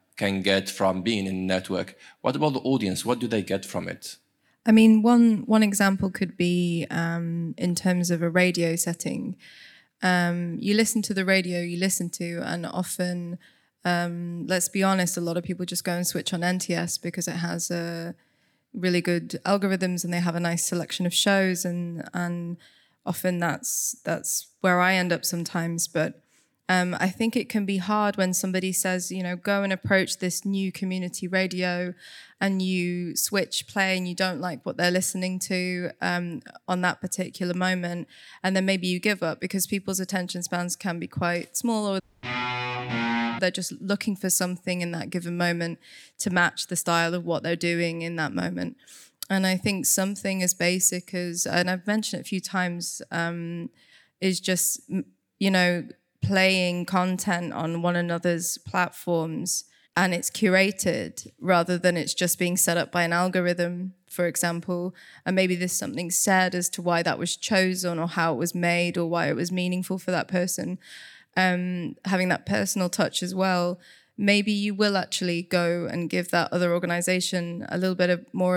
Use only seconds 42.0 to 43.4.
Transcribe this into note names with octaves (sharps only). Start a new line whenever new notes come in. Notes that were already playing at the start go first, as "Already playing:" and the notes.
B2
A#2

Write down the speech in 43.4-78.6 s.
they're just looking for something in that given moment to match the style of what they're doing in that moment. And I think something as basic as, and I've mentioned it a few times, um, is just, you know, playing content on one another's platforms and it's curated rather than it's just being set up by an algorithm, for example. And maybe there's something said as to why that was chosen or how it was made or why it was meaningful for that person. Um, having that personal touch as well, maybe you will actually go and give that other organization a little bit of more